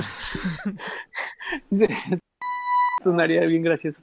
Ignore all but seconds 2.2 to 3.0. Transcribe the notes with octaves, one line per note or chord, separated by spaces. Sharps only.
B5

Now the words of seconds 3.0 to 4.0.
Sonaría bien gracioso,